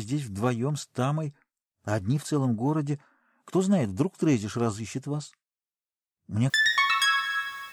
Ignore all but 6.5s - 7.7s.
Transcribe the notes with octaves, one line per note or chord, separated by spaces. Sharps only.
A6
A#6
C#6
E6
G#6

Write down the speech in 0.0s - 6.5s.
здесь вдвоем с Тамой, одни в целом городе. Кто знает, вдруг Трезиш разыщет вас. Мне